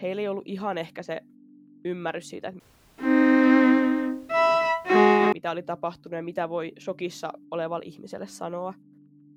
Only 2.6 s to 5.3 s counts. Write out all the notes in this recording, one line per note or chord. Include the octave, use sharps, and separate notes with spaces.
C4 D#4
E5 B5
G#3 F#4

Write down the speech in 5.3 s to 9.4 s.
mitä oli tapahtunut ja mitä voi shokissa olevalle ihmiselle sanoa.